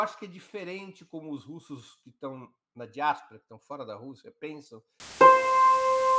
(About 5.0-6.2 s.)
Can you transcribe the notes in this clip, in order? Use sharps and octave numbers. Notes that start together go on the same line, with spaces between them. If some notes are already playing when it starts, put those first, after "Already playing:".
C5